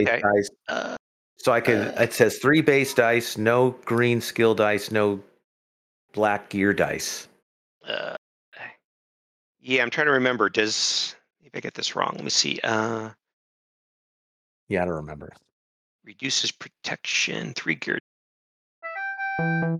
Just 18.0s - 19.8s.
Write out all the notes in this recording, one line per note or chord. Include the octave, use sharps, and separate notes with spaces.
E5
G5
G5
E3
E3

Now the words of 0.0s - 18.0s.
base Okay. dice. Uh, So I could Uh. it says three base dice, no green skill dice, no black gear dice. uh, yeah, I'm trying to remember. Does if I get this wrong? Let me see. Uh, Yeah, I don't remember. reduces protection. Three gear